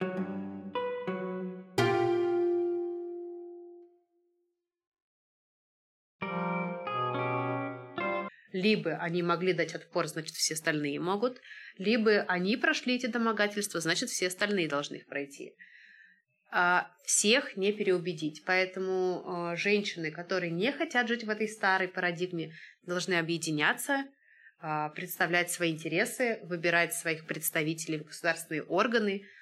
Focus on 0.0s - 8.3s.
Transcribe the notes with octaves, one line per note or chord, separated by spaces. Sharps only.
F#3
G2
B4
F#3
F4 G4
F3 G3 A#4
B2 G#4
C#4 G4
G3 F4 C5